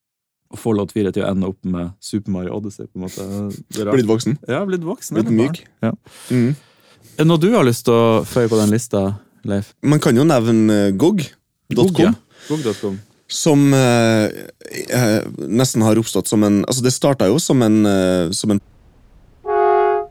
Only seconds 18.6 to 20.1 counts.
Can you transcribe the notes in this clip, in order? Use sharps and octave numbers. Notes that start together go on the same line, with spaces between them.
F#4 G#4 F5